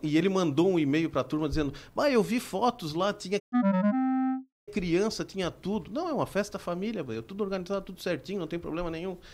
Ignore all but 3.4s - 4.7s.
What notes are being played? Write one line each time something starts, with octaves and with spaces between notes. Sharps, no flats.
B3
G3
F#3
G#3
C4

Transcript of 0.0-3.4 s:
E ele mandou um e-mail para a turma dizendo: bah, eu vi fotos lá, tinha